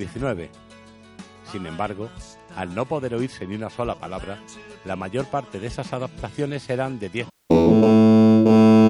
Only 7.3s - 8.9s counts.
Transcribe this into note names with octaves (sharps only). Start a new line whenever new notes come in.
E2
A2
A2
A2